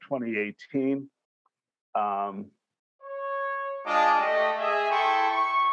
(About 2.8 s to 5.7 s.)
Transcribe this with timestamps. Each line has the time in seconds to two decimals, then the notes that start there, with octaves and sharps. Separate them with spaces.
3.02 C#5
3.85 G#3 D4 F4 D#5 A5 D6
4.19 A3 G4 D#5
4.58 G#4 E5
4.90 E4 A4 G5 C6 C#6
5.29 C#6